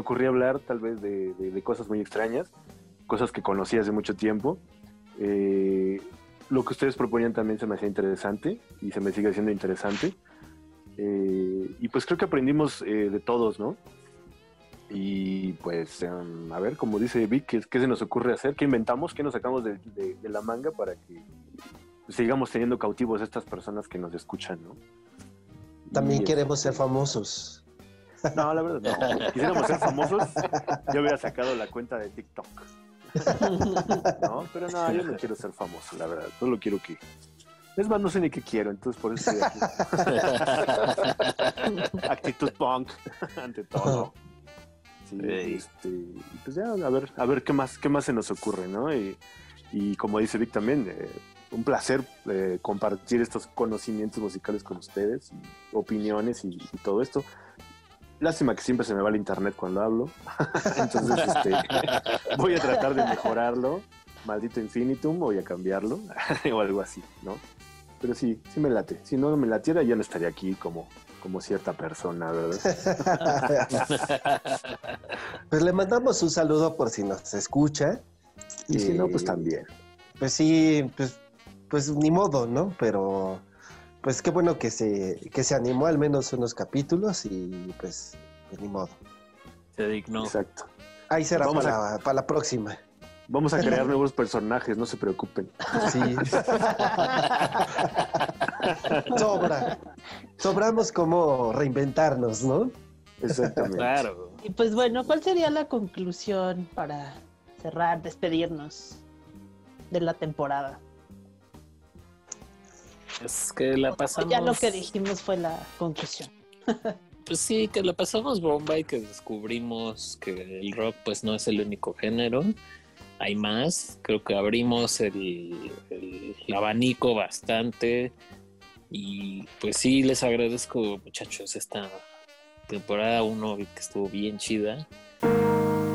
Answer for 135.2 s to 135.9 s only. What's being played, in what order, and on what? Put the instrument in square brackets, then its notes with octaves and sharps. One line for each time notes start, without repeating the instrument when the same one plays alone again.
[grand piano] G#2 D#3 A#3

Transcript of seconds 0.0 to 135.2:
ocurría hablar, tal vez de, de- de cosas muy extrañas, cosas que conocí hace mucho tiempo. Eh, lo que ustedes proponían también se me hacía interesante y se me sigue haciendo interesante. Eh, y pues creo que aprendimos eh, de todos, ¿no? Y pues, em, a ver, como dice Vic, ¿qué, qué se nos ocurre hacer? ¿Qué inventamos? ¿Qué nos sacamos de, de- de la manga para que sigamos teniendo cautivos a estas personas que nos escuchan, ¿no? También Y, queremos este, ser famosos. No, la verdad, no. Si Quisiéramos ser famosos, yo hubiera sacado la cuenta de TikTok. No, pero no, yo no quiero ser famoso, la verdad. Solo quiero que. Es más, no sé ni qué quiero, entonces por eso estoy aquí. Actitud punk, ante todo. Sí, este, pues ya, a ver, a ver qué más, qué más se nos ocurre, ¿no? Y, y como dice Vic también, eh, un placer eh, compartir estos conocimientos musicales con ustedes, opiniones y, y todo esto. Lástima que siempre se me va el internet cuando hablo. Entonces, este, voy a tratar de mejorarlo. Maldito infinitum, voy a cambiarlo o algo así, ¿no? Pero sí, sí me late. Si no me latiera, ya no estaría aquí como, como cierta persona, ¿verdad? Pues le mandamos un saludo por si nos escucha. Y si no, Eh, pues también. Pues sí, pues, pues ni modo, ¿no? Pero pues qué bueno que se, que se animó al menos unos capítulos y pues, pues ni modo. Se dignó. Exacto. Ahí será para, para la próxima. Vamos a crear nuevos personajes, no se preocupen. Sí. Sobra. Sobramos como reinventarnos, ¿no? Exactamente. Claro. Y pues bueno, ¿cuál sería la conclusión para cerrar, despedirnos de la temporada? Es que la pasamos. Ya lo que dijimos fue la conclusión. Pues sí, que la pasamos bomba y que descubrimos que el rock pues no es el único género. Hay más. Creo que abrimos el, abanico bastante. Y pues sí, les agradezco muchachos esta temporada 1 que estuvo bien chida.